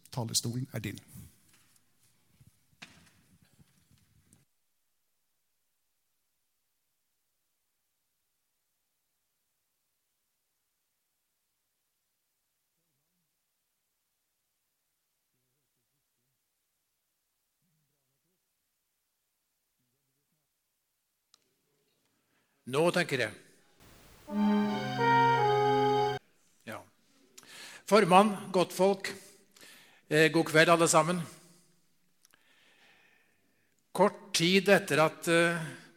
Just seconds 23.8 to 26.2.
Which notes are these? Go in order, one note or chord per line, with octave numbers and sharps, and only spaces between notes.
G#3 D4 G5
C3 F#5 G6
A#4
G#4